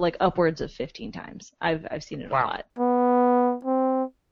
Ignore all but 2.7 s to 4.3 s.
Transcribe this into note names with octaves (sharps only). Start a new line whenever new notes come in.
B3
C4